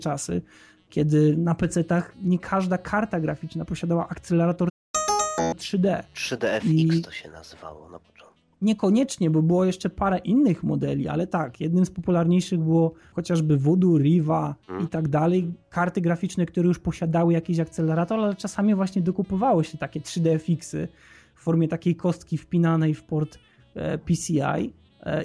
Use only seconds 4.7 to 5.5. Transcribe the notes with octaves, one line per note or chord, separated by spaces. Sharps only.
D#5
G#4
D#5
E2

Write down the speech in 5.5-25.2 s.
3D. 3DFX I... to się nazywało na początku. Niekoniecznie, bo było jeszcze parę innych modeli, ale tak, jednym z popularniejszych było chociażby Voodoo, Riva hmm. i tak dalej. Karty graficzne, które już posiadały jakiś akcelerator, ale czasami właśnie dokupowało się takie 3DFX-y w formie takiej kostki wpinanej w port E, PCI e,